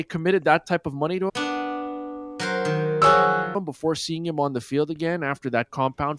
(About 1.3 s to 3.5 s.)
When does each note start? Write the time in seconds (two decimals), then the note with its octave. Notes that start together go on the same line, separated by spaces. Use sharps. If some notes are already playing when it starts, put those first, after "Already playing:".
1.35 B3 D4
2.40 F#3 A#4 C5
2.65 D#3
3.02 F3 F#3 F#4 G#4 C#5 E6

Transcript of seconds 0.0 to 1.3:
committed that type of money to